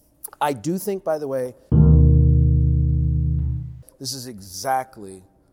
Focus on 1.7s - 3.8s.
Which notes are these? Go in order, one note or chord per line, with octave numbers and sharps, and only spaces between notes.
D2 B2 D#3